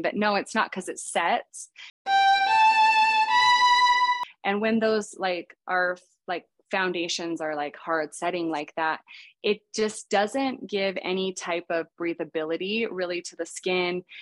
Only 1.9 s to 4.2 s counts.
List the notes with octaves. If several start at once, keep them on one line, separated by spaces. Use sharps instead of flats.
G5
A5
B5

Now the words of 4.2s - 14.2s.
And when those like are like foundations are like hard setting like that it just doesn't give any type of breathability really to the skin.